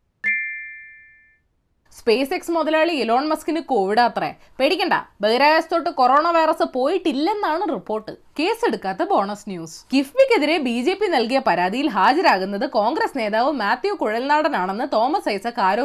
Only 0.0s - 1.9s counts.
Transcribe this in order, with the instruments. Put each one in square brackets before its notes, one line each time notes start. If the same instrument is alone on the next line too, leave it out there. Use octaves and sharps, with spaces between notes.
[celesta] A6 C7 D7